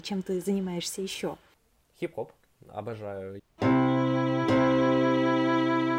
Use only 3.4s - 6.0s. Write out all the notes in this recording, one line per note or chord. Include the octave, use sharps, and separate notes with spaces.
C3 E4
C3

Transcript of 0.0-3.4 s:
Чем ты занимаешься еще? Хип-хоп обожаю.